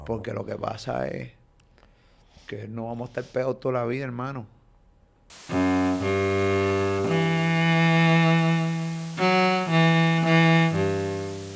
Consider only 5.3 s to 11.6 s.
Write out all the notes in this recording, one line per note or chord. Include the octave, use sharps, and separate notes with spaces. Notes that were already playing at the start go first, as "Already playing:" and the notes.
F#2
G2
E3
F#3
E3
E3
G2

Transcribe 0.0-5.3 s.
Porque lo que pasa es que no vamos a estar pegados toda la vida, hermano.